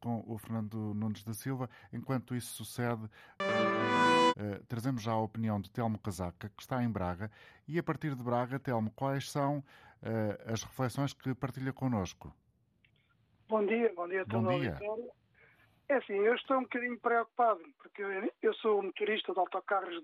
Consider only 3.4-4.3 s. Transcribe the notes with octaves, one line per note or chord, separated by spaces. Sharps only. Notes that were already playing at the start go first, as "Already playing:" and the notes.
Already playing: G3 D5
A2
A2
B3 B4
E3
E3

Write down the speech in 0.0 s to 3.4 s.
com o Fernando Nunes da Silva. Enquanto isso sucede,